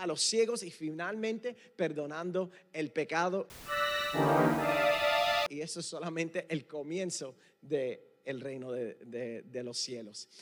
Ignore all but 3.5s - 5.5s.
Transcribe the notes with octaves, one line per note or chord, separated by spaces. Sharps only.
D5 E6 F#6 A#6 B6
D3 E3 A#3 C#4 D#4 G4
D5 E5 F5 A5 D#6